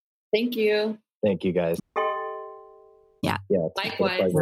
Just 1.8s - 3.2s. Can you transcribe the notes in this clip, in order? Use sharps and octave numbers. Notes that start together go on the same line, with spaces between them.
G4 A4 D#5 G5 C6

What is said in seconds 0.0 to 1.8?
Thank you. Thank you, guys.